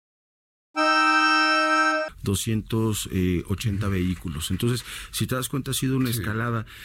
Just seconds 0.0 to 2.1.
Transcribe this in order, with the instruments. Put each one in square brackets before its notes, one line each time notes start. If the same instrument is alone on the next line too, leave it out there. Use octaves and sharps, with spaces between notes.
[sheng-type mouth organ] D#4 G5 E6